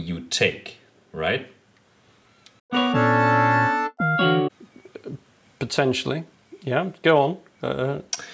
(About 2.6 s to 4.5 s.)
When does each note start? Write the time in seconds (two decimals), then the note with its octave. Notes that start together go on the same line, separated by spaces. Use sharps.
2.73 B3 A#4 B4 C#5 F#5 D6
2.94 A#2 C#4 D4 A4 A5
4.00 D#3 F5
4.19 D3 E3 F#4 C#5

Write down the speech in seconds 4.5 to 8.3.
potentially yeah go on uh,